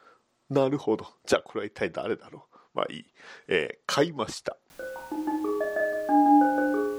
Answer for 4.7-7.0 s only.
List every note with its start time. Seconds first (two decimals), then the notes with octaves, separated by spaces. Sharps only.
4.79 C5
4.96 A#5
5.11 D#4
5.27 D#4
5.44 G#4
5.61 D#5
5.76 D#5
5.92 D#5
6.09 D4
6.26 D4
6.41 C5
6.58 C5
6.74 G#4